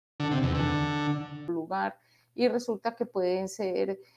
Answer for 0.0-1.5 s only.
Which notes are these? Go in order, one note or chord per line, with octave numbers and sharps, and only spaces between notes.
D3
C3
E2
D3